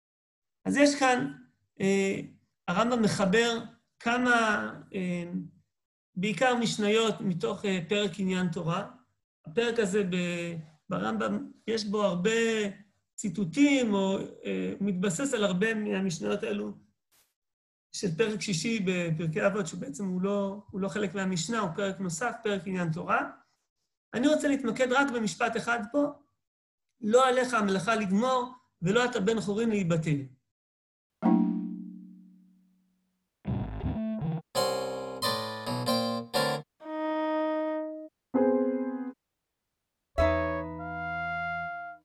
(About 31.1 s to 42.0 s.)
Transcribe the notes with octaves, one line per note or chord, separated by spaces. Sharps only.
F#3 A3 A#3 D4 E4
D#2 A2 C3 G3
G#1
D2 G#2 E3 C4
A3
D3 E3
C2 C4 C#4 F#5 C6
A2 B4 D5 D#5 C6
B1 E3
A#2 C5 G5
D3 E3 F#3 A3 C4 A#4
D#4
B3 C4 G#4 C5
E2 D#4 B4 C#5 E5
F5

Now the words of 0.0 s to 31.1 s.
אז יש כאן, אה, הרמב"ם מחבר כמה, אה, בעיקר משניות מתוך אה, פרק עניין תורה. הפרק הזה ברמב"ם, יש בו הרבה ציטוטים, או אה, מתבסס על הרבה מהמשניות האלו של פרק שישי בפרקי אבות, שבעצם הוא לא, הוא לא חלק מהמשנה, הוא פרק נוסף, פרק עניין תורה. אני רוצה להתמקד רק במשפט אחד פה, לא עליך המלאכה לגמור, ולא אתה בן חורין להיבטל.